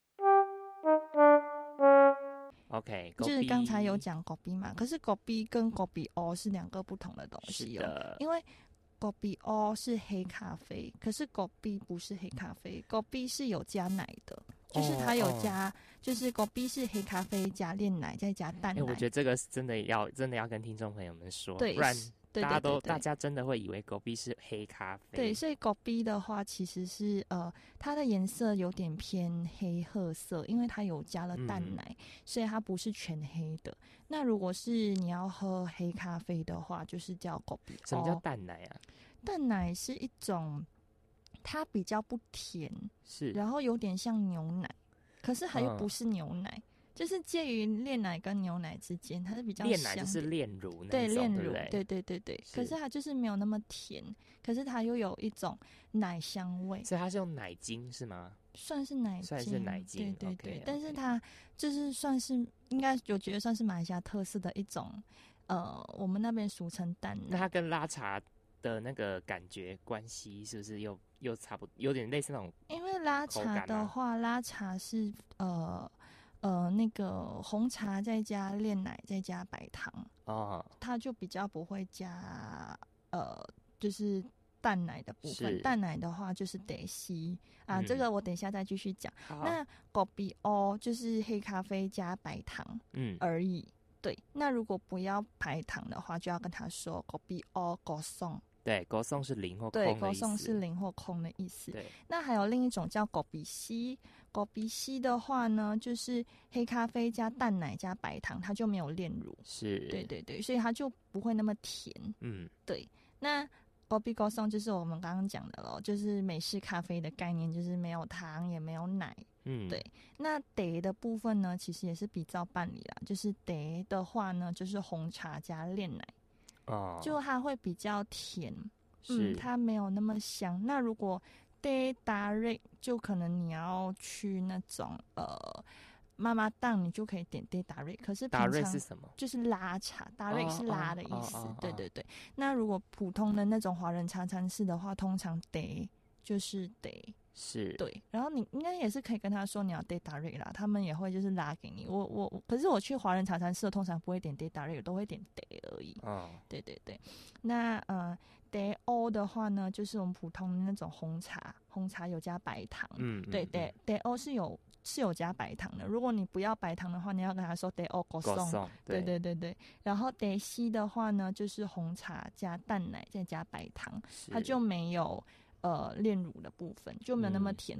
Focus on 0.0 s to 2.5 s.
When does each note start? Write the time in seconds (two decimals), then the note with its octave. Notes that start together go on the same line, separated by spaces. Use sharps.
0.21 G4
0.85 D#4
1.17 D4
1.81 C#4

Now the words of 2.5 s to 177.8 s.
，OK，就是刚才有讲狗逼嘛，可是狗逼跟狗逼哦是两个不同的东西哦，因为 狗逼哦是黑咖啡，可是狗逼不是黑咖啡，狗逼是有加奶的，就是它有加，就是狗逼是黑咖啡加炼奶再加蛋奶。我觉得这个是真的要真的要跟听众朋友们说，大家都，大家真的会以为狗币是黑咖啡。对，所以狗币的话，其实是呃，它的颜色有点偏黑褐色，因为它有加了淡奶，所以它不是全黑的。那如果是你要喝黑咖啡的话，就是叫狗币。什么叫淡奶啊？淡奶是一种，它比较不甜，是，然后有点像牛奶，可是它又不是牛奶。就是介于炼奶跟牛奶之间，它是比较炼奶就是炼乳，对炼乳，对对对对。可是它就是没有那么甜，可是它又有一种奶香味。所以它是用奶精是吗？算是奶，算是奶精，对对对。但是它就是算是应该有觉得算是马来西亚特色的一种，呃，我们那边俗称蛋奶。那它跟拉茶的那个感觉关系是不是又又差不多，有点类似那种？因为拉茶的话，拉茶是呃。呃，那个红茶再加炼奶再加白糖哦，它就比较不会加呃，就是淡奶的部分。淡奶的话就是得吸啊，这个我等一下再继续讲。那果比哦，就是黑咖啡加白糖嗯而已。对，那如果不要白糖的话，就要跟他说果比哦果送。对，狗送是零或空对，狗送是零或空的意思。对，那还有另一种叫狗比西，狗比西的话呢，就是黑咖啡加淡奶加白糖，它就没有炼乳。是，对对对，所以它就不会那么甜。嗯，对。那狗比狗送就是我们刚刚讲的咯，就是美式咖啡的概念，就是没有糖也没有奶。嗯，对。那得的部分呢，其实也是比照办理啦，就是得的话呢，就是红茶加炼奶。哦，就它会比较甜，嗯，它没有那么香。那如果 day 达瑞，就可能你要去那种呃 妈妈档，你就可以点 day 达瑞。可是达瑞是什么？就是拉茶，达瑞是拉的意思。对对对。那如果普通的那种华人茶餐室的话，通常 day 就是得。是对，然后你应该也是可以跟他说你要 data rate 啦，他们也会就是拉给你。我我可是我去华人茶餐室通常不会点 data rate，都会点 day 而已。哦，对对对，那呃 day o 的话呢，就是我们普通的那种红茶，红茶有加白糖。嗯，对对，day o 是有是有加白糖的。如果你不要白糖的话，你要跟他说得哦，果送。对对对对。然后得西的话呢，就是红茶加淡奶再加白糖，它就没有呃炼乳的部分，就没有那么甜。